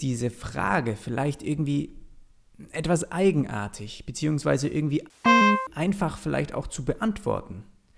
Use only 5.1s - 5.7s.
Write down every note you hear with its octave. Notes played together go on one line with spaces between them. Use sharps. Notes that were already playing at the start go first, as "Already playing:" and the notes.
A#3 C5
G#3